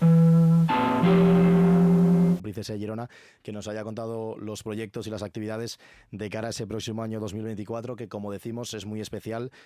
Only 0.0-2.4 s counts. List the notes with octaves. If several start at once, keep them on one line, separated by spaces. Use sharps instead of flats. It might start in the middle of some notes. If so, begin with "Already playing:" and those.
E3
A#2 C4 A5
F3 F#3 C4 F4 G4